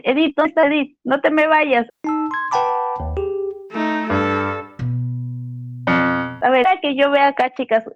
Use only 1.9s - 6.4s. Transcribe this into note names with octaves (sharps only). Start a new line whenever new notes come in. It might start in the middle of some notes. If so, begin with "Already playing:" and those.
D#4 A5 E6
C6 G#6
B4 F#5 G5 A5 B5 D6
D#2
G4 G#4
A3 D#4
G2 A4
B2
F2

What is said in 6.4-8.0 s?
A ver, que yo vea acá, chicas.